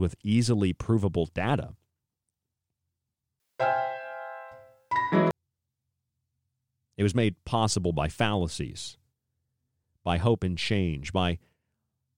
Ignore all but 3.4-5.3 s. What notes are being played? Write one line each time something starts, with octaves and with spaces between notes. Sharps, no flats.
C5 E5 G5 G#5 F6
B5 A#6
E3 F#3 G#3 B3 E4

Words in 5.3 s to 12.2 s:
It was made possible by fallacies, by hope and change, by